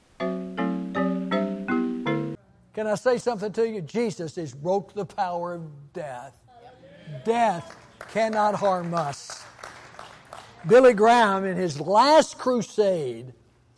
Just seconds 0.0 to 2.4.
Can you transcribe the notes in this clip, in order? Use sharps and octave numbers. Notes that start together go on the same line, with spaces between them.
F#3 C4 F#4 C5 E5
F#3 A3 C4 E4 A4
F#3 C4 G4 D5
G3 D4 G4 C5 E5
B3 E4 G4
D3 A3 E4 A4 C5